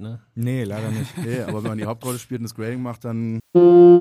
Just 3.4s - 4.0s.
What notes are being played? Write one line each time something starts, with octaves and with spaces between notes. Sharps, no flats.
F3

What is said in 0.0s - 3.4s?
ne? Nee, leider nicht. Nee, aber wenn man die Hauptrolle spielt und das Grading macht, dann,